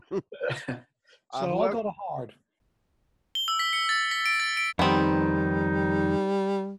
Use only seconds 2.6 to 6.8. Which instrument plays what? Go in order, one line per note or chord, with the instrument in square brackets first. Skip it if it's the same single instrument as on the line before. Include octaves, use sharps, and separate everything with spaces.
[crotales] G7
E6
B6
C#7
A6
B6
D7
A6
D7
[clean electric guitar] F2 D#3 [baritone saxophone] G3 [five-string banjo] B3 C4 [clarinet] D#4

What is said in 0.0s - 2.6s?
So Uh, I got a hard.